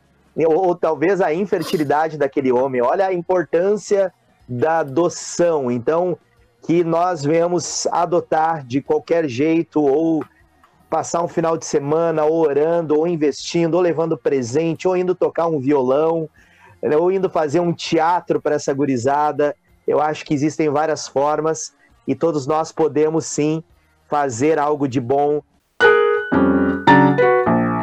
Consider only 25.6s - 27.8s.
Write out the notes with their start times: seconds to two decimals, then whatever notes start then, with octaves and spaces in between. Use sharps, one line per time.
25.81 G#4 A#4 F#6
26.32 F2 G3 C#4
26.87 C#3 F#3 D4 A#5 A6
27.18 F#4 B4
27.46 A#1